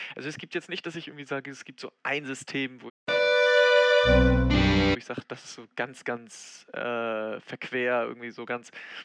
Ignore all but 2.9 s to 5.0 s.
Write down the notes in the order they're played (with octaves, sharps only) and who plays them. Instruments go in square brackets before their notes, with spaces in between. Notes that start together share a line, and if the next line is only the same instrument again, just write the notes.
[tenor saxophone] B4 [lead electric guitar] D5
[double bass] B1 C4
[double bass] F#2 [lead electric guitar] D4 G4